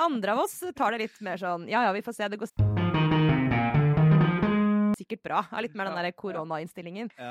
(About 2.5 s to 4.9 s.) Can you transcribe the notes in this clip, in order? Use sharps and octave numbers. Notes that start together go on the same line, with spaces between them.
G#2
F3
D#3
D#3
C3
A#2
D3
D#3
G3
F3
G#3